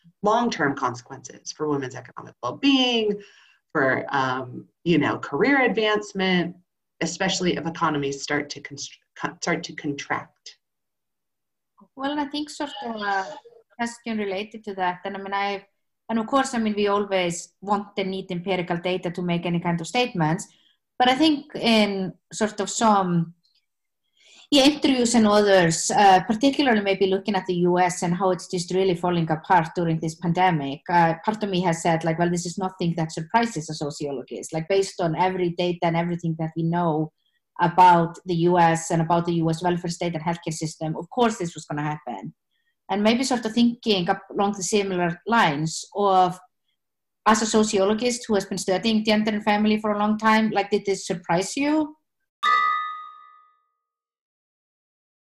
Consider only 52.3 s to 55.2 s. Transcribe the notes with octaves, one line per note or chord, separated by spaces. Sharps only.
D6 D#6 A6 B6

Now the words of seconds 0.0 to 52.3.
long term consequences for women's economic well being, for um, you know career advancement, especially if economies start to const- start to contract. Well, I think sort of a question related to that, and I mean, I and of course, I mean, we always want the need empirical data to make any kind of statements, but I think in sort of some yeah, interviews and others, uh, particularly maybe looking at the US and how it's just really falling apart during this pandemic, uh, part of me has said, like, well, this is nothing that surprises a sociologist. Like, based on every data and everything that we know about the US and about the US welfare state and healthcare system, of course, this was going to happen. And maybe sort of thinking along the similar lines of as a sociologist who has been studying gender and family for a long time, like, did this surprise you?